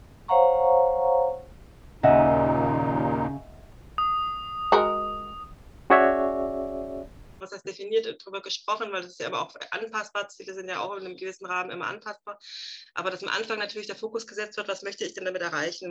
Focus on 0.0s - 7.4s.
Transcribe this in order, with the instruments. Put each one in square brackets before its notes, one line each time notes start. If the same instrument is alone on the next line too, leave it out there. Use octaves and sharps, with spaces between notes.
[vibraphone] C5 C#5 F5 F#5 A#5 C#6
[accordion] D#2 A#2 D#4 [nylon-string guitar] C#3 [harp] D#5 E5 F#5
[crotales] D#6
[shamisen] G#3 F#4 A#4
[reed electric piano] C#4 F#4 G#4 C#5 D5 E5